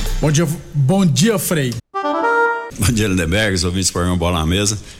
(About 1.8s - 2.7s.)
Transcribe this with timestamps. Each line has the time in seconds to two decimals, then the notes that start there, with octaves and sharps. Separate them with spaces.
1.95 G4
2.04 D4
2.13 E4
2.23 A#4